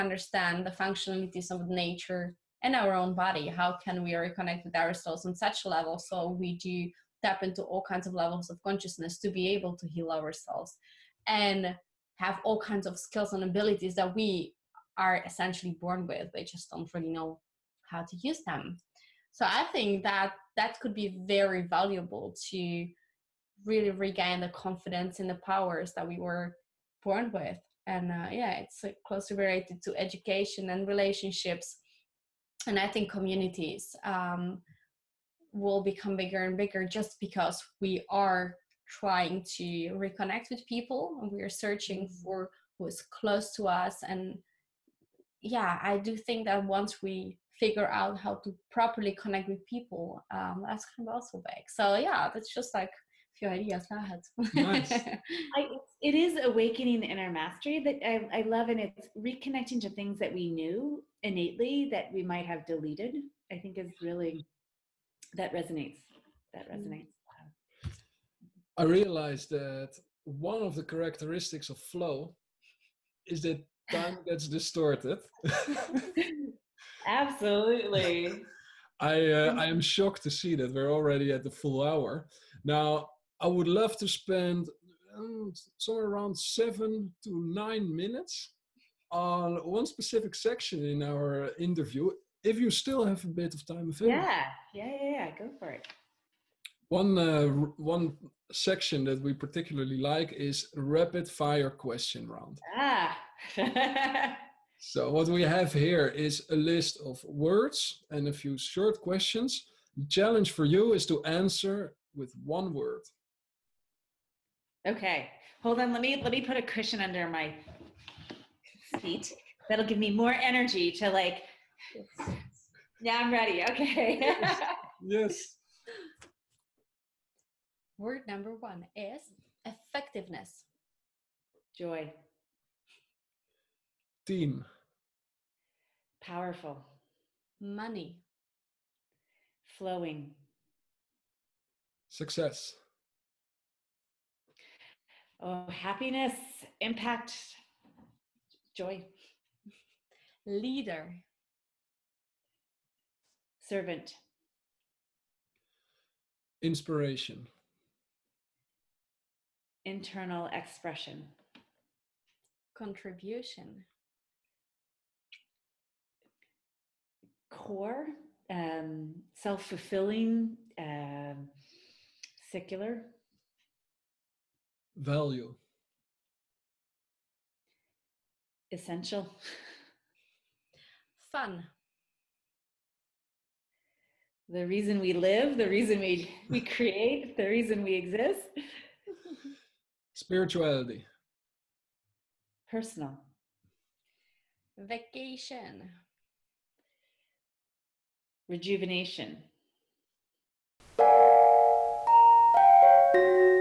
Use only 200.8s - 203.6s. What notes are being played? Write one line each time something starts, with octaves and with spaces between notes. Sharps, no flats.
A#4 D5 F5 F#5 G#5
A#5
F5 G5
C#5
F#4 A#6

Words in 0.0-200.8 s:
understand the functionalities of nature and our own body. How can we reconnect with ourselves on such a level so we do tap into all kinds of levels of consciousness to be able to heal ourselves and have all kinds of skills and abilities that we are essentially born with. We just don't really know how to use them so i think that that could be very valuable to really regain the confidence in the powers that we were born with. And uh, yeah it's closely related to education and relationships. And i think communities um, will become bigger and bigger just because we are trying to reconnect with people. And we are searching mm-hmm. for who is close to us and yeah i do think that once we figure out how to properly connect with people um, that's kind of also big so yeah that's just like a few ideas ahead nice. I, it is awakening the inner mastery that I, I love and it's reconnecting to things that we knew innately that we might have deleted i think is really that resonates that mm. resonates I realized that one of the characteristics of flow is that time gets distorted. Absolutely. I uh, I am shocked to see that we're already at the full hour. Now I would love to spend um, somewhere around seven to nine minutes on one specific section in our interview. If you still have a bit of time available. Yeah, yeah, yeah, yeah. Go for it. One uh, one section that we particularly like is rapid fire question round. Ah. so what we have here is a list of words and a few short questions. The challenge for you is to answer with one word. Okay. Hold on, let me let me put a cushion under my feet. That'll give me more energy to like Yeah, I'm ready. Okay. yes. yes. Word number one is effectiveness. Joy. Team. Powerful. Money. Flowing. Success. Oh, happiness, impact, joy. Leader. Servant. Inspiration internal expression. Contribution. Core um, self-fulfilling um, secular. Value. Essential. Fun. The reason we live the reason we we create the reason we exist Spirituality. Personal. Vacation. Rejuvenation.